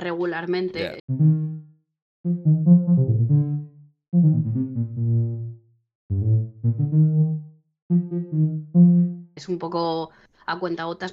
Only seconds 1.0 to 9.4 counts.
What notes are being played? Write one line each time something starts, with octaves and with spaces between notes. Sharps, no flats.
C3
D#3
F3
D#3
F3
F3
C3
A2
A#2
D3
F3
D#3
A#2
A2
C3
A#2
A#2
G2
A2
A#2
D3
D#3
F3
F3
D#3
F3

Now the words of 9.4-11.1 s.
es un poco a cuenta gotas,